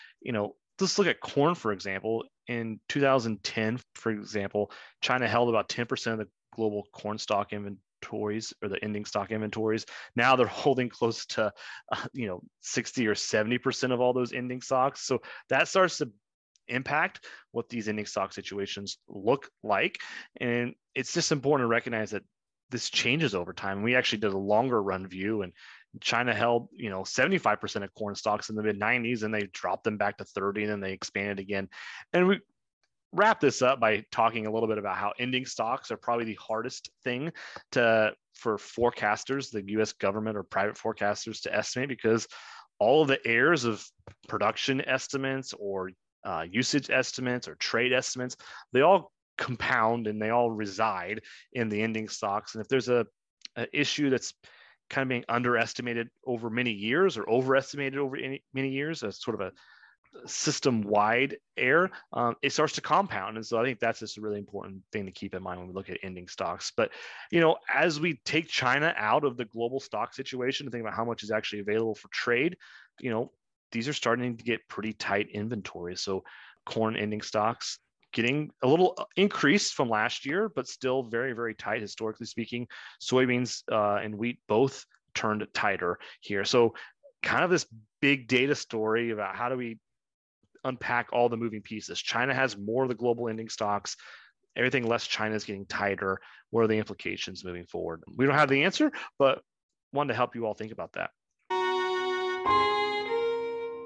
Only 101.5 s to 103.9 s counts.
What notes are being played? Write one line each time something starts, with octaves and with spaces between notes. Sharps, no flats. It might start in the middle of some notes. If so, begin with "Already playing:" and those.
Already playing: F#4 A#5
G#4 C6
A#4